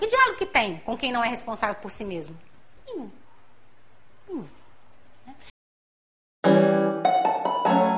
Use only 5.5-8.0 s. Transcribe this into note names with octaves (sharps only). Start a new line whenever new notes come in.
E3 G3 C#4
F#5
A5
B5
F#3 A3 C#4 A5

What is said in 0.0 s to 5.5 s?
Que diálogo que tem com quem não é responsável por si mesmo? Nenhum. Nenhum. Né?